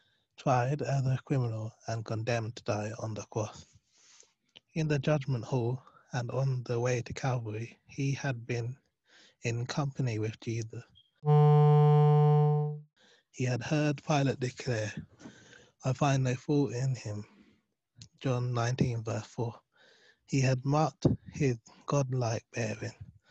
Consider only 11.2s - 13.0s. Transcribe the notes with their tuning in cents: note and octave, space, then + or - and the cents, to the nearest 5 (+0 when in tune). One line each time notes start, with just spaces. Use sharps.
D3 +25